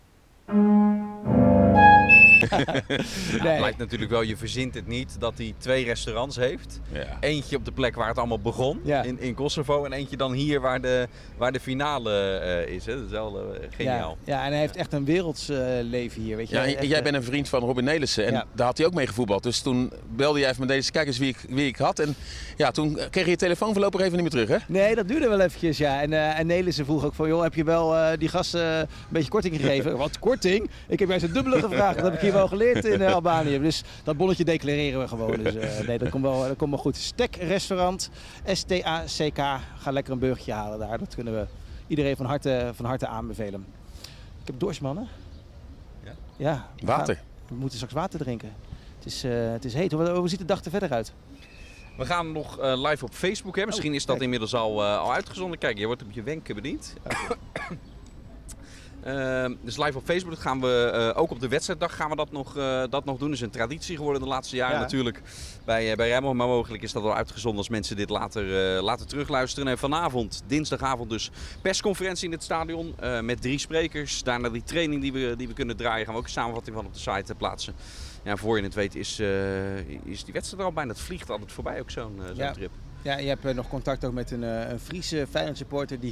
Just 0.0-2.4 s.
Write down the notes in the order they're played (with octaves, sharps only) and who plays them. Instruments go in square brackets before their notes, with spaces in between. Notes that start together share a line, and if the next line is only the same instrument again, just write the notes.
[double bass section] G#3
D2 G2 B2
[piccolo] G#5
E7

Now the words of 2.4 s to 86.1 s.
Het Nee. blijkt natuurlijk wel, je verzint het niet, dat hij twee restaurants heeft. ja. Eentje op de plek waar het allemaal begon, Ja. in, in Kosovo. En eentje dan hier waar de, waar de finale eh, is. Hè. Dat is wel eh, geniaal. Ja, ja, en hij heeft echt een werelds eh, leven hier. Weet je? Ja, en Echt, jij eh, bent een vriend van Robin Nelissen en Ja. daar had hij ook mee gevoetbald. Dus toen belde jij even met deze, kijk eens wie ik, wie ik had. En ja, toen kreeg je je telefoon voorlopig even niet meer terug, hè? Nee, dat duurde wel eventjes, ja. En, eh en Nelissen vroeg ook van, joh, heb je wel eh, die gasten eh, een beetje korting gegeven? Wat korting? Ik heb juist een dubbele gevraagd. Dat heb ik hier wel geleerd in eh, Albanië. Dus dat bonnetje declareren we gewoon. Dus eh, nee, dat komt, wel, dat komt wel goed. Stek restaurant, S-T-A-C-K. Ga lekker een burgertje halen daar. Dat kunnen we iedereen van harte, van harte aanbevelen. Ik heb dorst, mannen. Ja? Ja. we Water. gaan- we moeten straks water drinken. Het is, eh, het is heet. Hoe, hoe ziet de dag er verder uit? We gaan nog eh, live op Facebook. Hè? Misschien Oh, is dat kijk. inmiddels al, eh, al uitgezonden. Kijk, je wordt op je wenken bediend. Ehm, dus live op Facebook dat gaan we eh, ook op de wedstrijddag gaan we dat nog, eh, dat nog doen. Dat is een traditie geworden de laatste jaren Ja. natuurlijk bij, uh, bij Rijnmond. Maar mogelijk is dat al uitgezonden als mensen dit later, eh, later terugluisteren. En vanavond, dinsdagavond dus, persconferentie in het stadion eh, met drie sprekers. Daarna die training die we, die we kunnen draaien gaan we ook een samenvatting van op de site eh, plaatsen. Ja, voor je het weet is, eh, is die wedstrijd er al bijna. Het vliegt altijd voorbij ook zo'n eh, zo'n Ja. trip. Ja, je hebt eh, nog contact ook met een, eh, een Friese Feyenoord supporter die